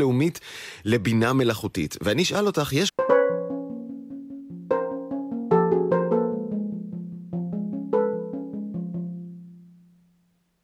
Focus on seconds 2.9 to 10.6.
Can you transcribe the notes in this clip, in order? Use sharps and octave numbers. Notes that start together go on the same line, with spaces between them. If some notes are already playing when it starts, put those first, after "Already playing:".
C5
C#4 B4 C#5
F3
C#4
A#3
C#4
C#4
C#4
F3
C#4 A#4 C5
C#4
C#4
A#3
F3 G4 A4
C#4 F#4 G#4
F3 A#4 C5
A#3 A4 B4
G#3
G#3
F3
F3
F3
F3
G#3
C#4
G#3 A4 B4
F3
C#4
G#3
F3
F3